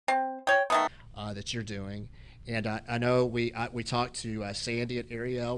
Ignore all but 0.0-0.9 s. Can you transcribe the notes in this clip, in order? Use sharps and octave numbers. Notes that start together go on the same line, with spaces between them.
C4
C#5 G5
D#3 A3 B3